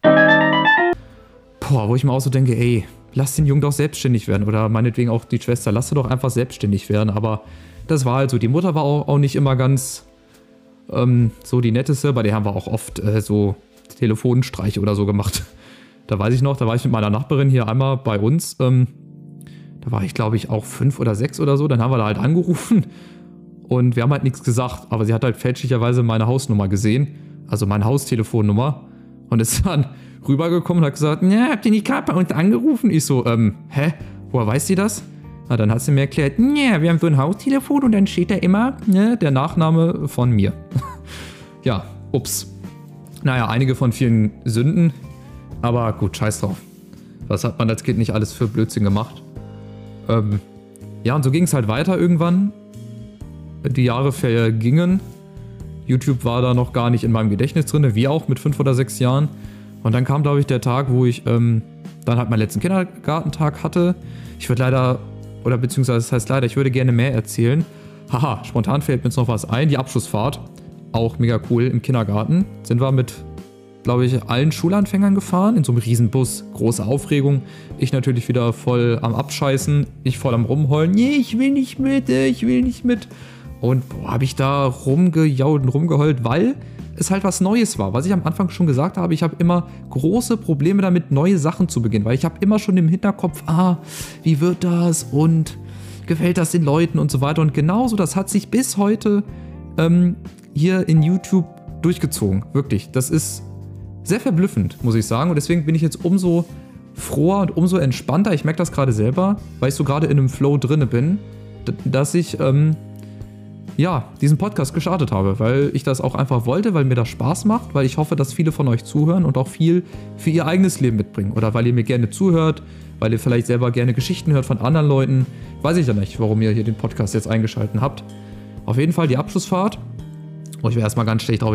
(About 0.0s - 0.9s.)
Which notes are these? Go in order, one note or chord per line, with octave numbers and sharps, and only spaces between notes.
D#3 G3 C4 D#4
G#5
A5
A#5
B5
A5
F4 A#5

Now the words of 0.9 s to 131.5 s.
Boah, wo ich mir auch so denke, ey, lass den Jungen doch selbstständig werden. Oder meinetwegen auch die Schwester, lass sie doch einfach selbstständig werden. Aber das war halt so. Die Mutter war auch, auch nicht immer ganz ähm, so die netteste. Bei der haben wir auch oft äh, so Telefonstreiche oder so gemacht. Da weiß ich noch, da war ich mit meiner Nachbarin hier einmal bei uns. Ähm, da war ich, glaube ich, auch fünf oder sechs oder so. Dann haben wir da halt angerufen und wir haben halt nichts gesagt. Aber sie hat halt fälschlicherweise meine Hausnummer gesehen, also meine Haustelefonnummer. Und ist dann rübergekommen und hat gesagt, ja, habt ihr nicht gerade bei uns angerufen? Ich so, ähm, hä? Woher weiß sie das? Na, dann hat sie mir erklärt, ja, wir haben so ein Haustelefon und dann steht da immer ne, der Nachname von mir. ja, ups. Naja, einige von vielen Sünden. Aber gut, scheiß drauf. Was hat man als Kind nicht alles für Blödsinn gemacht? Ähm, ja, und so ging es halt weiter irgendwann. Die Jahre vergingen. YouTube war da noch gar nicht in meinem Gedächtnis drin, wie auch mit fünf oder sechs Jahren. Und dann kam, glaube ich, der Tag, wo ich ähm, dann halt meinen letzten Kindergartentag hatte. Ich würde leider, oder beziehungsweise das heißt leider, ich würde gerne mehr erzählen. Haha, spontan fällt mir jetzt noch was ein. Die Abschlussfahrt, auch mega cool im Kindergarten. Sind wir mit glaube ich, allen Schulanfängern gefahren, in so einem Riesenbus. Große Aufregung. Ich natürlich wieder voll am Abscheißen, ich voll am Rumheulen. Nee, ich will nicht mit, äh, ich will nicht mit. Und habe ich da rumgejault und rumgeheult, weil es halt was Neues war. Was ich am Anfang schon gesagt habe, ich habe immer große Probleme damit, neue Sachen zu beginnen, weil ich habe immer schon im Hinterkopf, ah, wie wird das und gefällt das den Leuten und so weiter. Und genauso, das hat sich bis heute ähm, hier in YouTube durchgezogen. Wirklich, das ist sehr verblüffend, muss ich sagen. Und deswegen bin ich jetzt umso froher und umso entspannter. Ich merke das gerade selber, weil ich so gerade in einem Flow drinne bin, dass ich ähm, ja diesen Podcast gestartet habe, weil ich das auch einfach wollte, weil mir das Spaß macht, weil ich hoffe, dass viele von euch zuhören und auch viel für ihr eigenes Leben mitbringen oder weil ihr mir gerne zuhört, weil ihr vielleicht selber gerne Geschichten hört von anderen Leuten. Weiß ich ja nicht, warum ihr hier den Podcast jetzt eingeschaltet habt. Auf jeden Fall die Abschlussfahrt Oh, ich wäre erstmal ganz schlecht drauf.